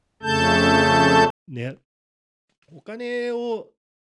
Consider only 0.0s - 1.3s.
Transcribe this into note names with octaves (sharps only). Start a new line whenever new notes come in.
F2 C#3 A3 A4 A5 G6